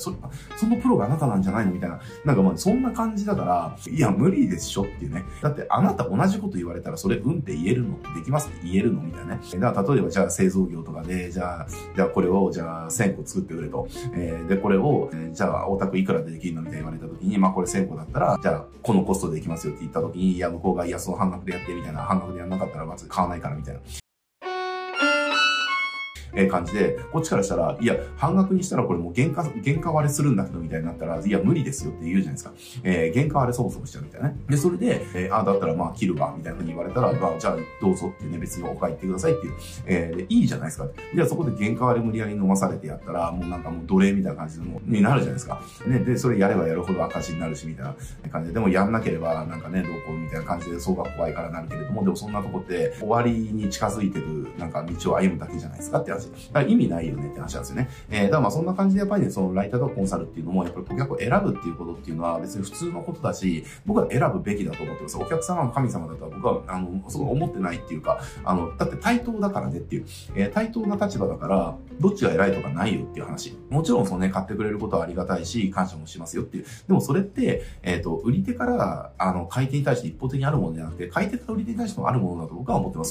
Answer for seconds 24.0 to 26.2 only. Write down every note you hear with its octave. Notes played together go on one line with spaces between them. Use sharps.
F#4
D4 F6
E6 F#6
C#6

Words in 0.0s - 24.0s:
それそのプロがあなたなんじゃないのみたいな。なんかまあそんな感じだから、いや無理でしょっていうね。だってあなた同じこと言われたらそれうんって言えるのできますって言えるのみたいなね。だから例えばじゃあ製造業とかで、じゃあ、じゃあこれをじゃあ1000個作ってくれと。えー、で、これを、えー、じゃあ、オタクいくらでできるのみたいに言われた時に、まあこれ1000個だったら、じゃあ、このコストでできますよって言った時に、いや、向こうが、いや、その半額でやってみたいな、半額でやんなかったら、まず買わないからみたいな、